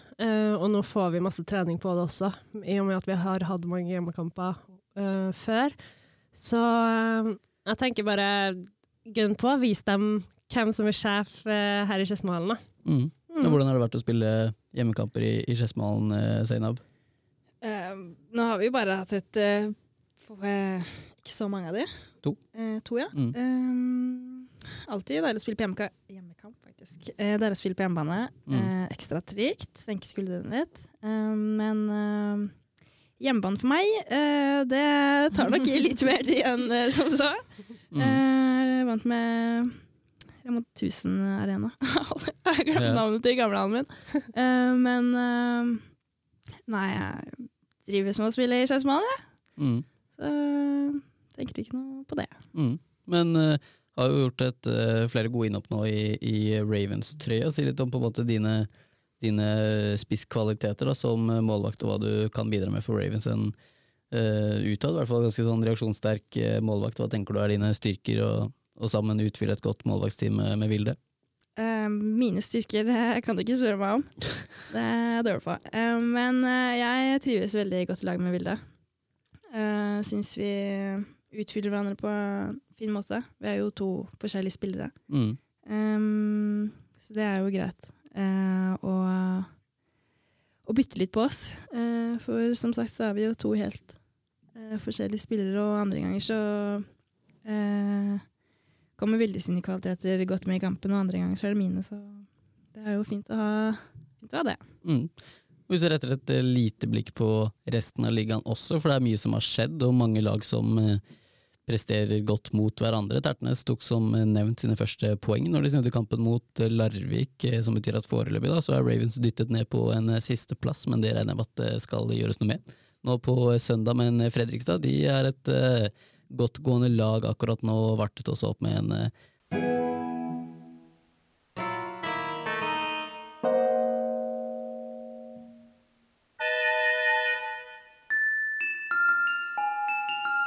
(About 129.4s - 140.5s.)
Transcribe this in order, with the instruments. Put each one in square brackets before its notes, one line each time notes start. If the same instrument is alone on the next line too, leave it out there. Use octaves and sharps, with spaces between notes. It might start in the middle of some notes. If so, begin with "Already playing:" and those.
[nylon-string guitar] E3 B3 E4 G#4 E5
[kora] F#3 E4 F4
[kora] D#3 A#3 [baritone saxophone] E4
[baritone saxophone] A3 [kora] D#4
[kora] A3 [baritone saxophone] D#4
[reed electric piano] A#3 C5 D#5 F#5
[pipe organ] B4 D#5 [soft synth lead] A5
[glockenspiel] A6
E7
F6
F6
F7
G#5
E7
F7
F6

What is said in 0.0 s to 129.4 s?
uh, og nå får vi masse trening på det også, i og med at vi har hatt mange hjemmekamper før. Så jeg tenker bare Gunn på, vis dem hvem som er sjef her i Skedsmalen. Mm. Mm. Hvordan har det vært å spille hjemmekamper i, i Skedsmalen, Zainab? nå har vi jo bare hatt et ikke så mange av de. To. Eh, to, ja. Mm. Um, alltid deilig å spille på hjemmekamp, hjemmekamp faktisk. Eh, deilig å spille på hjemmebane. Mm. Eh, ekstra trygt. Senke skuldrene litt. Um, men uh, hjemmebane for meg, det tar nok litt mer tid enn som så. Mm. vant med Rema 1000 Arena. jeg har glemt navnet til gamlehallen min. men Nei, jeg driver med å spille i Skedsmalen, jeg. Mm. Så tenker ikke noe på det. Mm. Men uh, har jo gjort et, uh, flere gode innhopp nå i, i Ravens-trøya. Si litt om på en måte dine, dine spisskvaliteter da, som målvakt, og hva du kan bidra med for Ravens. En uh, utad, i hvert fall ganske sånn reaksjonssterk målvakt. Hva tenker du er dine styrker, og, og sammen utfylle et godt målvaktsteam med, med Vilde? mine styrker kan du ikke spørre meg om. Det er jeg dårlig på. men jeg trives veldig godt i lag med Vilde. Uh, Syns vi utfyller hverandre på en fin måte. Vi er jo to forskjellige spillere. Mm. Um, så det er jo greit. Uh, og, og bytte litt på oss. Uh, for som sagt så er vi jo to helt uh, forskjellige spillere, og andre ganger så kommer Vilde sine kvaliteter godt med i kampen, og andre ganger så er det mine, så det er jo fint å ha, fint å ha det. Mm. Hvis vi retter et lite blikk på resten av ligaen også, for det er mye som har skjedd, og mange lag som presterer godt mot hverandre. Tertnes tok som nevnt sine første poeng når de snudde kampen mot Larvik, eh, som betyr at foreløpig da, så er Ravens dyttet ned på en eh, sisteplass, men det regner jeg med at det skal gjøres noe med. Nå på søndag, men Fredrikstad de er et godtgående lag akkurat nå, og vartet også opp med en